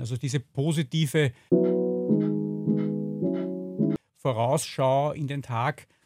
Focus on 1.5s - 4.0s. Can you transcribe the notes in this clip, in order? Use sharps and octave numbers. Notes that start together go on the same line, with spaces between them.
F#3 B3 E4
D#3 G#3 D#4
D#3 G#3 B3
F#3 C#4 E4
D#3 G#3 C#4 E4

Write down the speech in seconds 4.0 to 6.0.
Vorausschau in den Tag